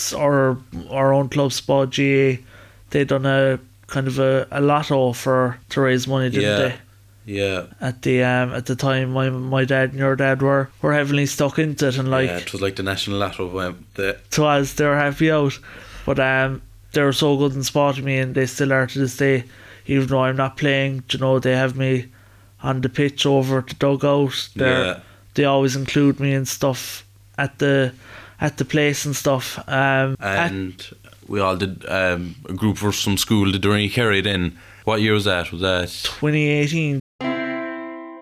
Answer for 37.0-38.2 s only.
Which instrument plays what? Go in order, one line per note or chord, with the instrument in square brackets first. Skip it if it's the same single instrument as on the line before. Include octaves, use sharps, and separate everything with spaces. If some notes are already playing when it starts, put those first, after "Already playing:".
[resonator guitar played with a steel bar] C4 E4